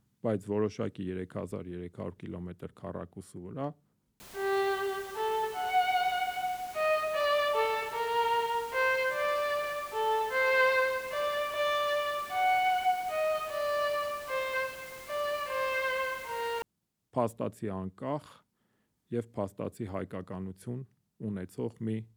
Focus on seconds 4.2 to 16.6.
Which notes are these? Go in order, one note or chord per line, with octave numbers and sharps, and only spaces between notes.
G4
A4
F#5
D#5
D5
A4
A#4
C5
D5
A4
C5
D5
D5
F#5
D#5
D5
C5
D5
C5
A#4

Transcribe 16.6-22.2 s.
փաստացի անկախ եւ փաստացի հայկականություն ունեցող մի